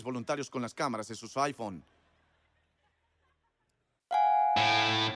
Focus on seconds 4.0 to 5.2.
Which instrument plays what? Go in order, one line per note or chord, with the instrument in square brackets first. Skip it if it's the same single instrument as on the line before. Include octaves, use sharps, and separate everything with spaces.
[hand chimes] F5 F#5 G#5
[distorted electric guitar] A2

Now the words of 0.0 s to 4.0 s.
voluntarios con las cámaras de sus iPhone.